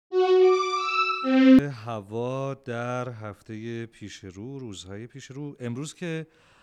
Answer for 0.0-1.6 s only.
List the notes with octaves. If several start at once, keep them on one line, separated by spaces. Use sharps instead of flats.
F#4
D6
E6
C4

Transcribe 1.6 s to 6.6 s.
هوا در هفته پیش رو روزهای پیش رو. امروز که